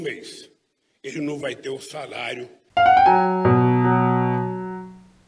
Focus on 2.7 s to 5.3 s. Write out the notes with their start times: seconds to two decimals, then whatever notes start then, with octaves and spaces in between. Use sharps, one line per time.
2.77 F5
2.86 F#5
2.97 G5
3.06 F#3 G#5
3.45 B2
3.84 F#3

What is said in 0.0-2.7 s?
mês ele não vai ter o salário